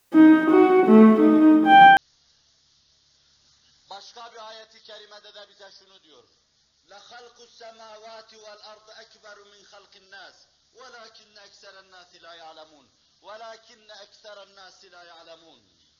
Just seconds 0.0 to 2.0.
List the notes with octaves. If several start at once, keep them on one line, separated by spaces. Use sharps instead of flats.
D#4
F#4
A3
D#4
G5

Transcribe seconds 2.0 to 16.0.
Başka bir ayeti kerimede de bize şunu diyor. لَخَلْقُ السَّمَاوَاتِ وَالْأَرْضِ أَكْبَرُ مِنْ خَلْقِ النَّاسِ وَلَكِنَّ أَكْسَرَ النَّاسِ لَا يَعْلَمُونَ وَلَكِنَّ أَكْسَرَ النَّاسِ لَا يَعْلَمُونَ